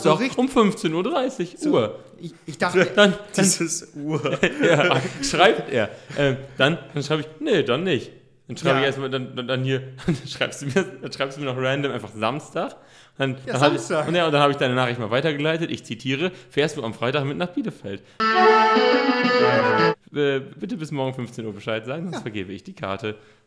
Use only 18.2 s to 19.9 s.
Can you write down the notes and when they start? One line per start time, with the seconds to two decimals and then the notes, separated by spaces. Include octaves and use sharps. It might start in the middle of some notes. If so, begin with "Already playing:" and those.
Already playing: A3
18.34 F#4
18.44 A4
18.75 B3
18.92 C#4
19.08 B3
19.24 B3
19.39 B2 A4
19.50 C#5
19.55 A2
19.61 B4
19.72 A4
19.79 E3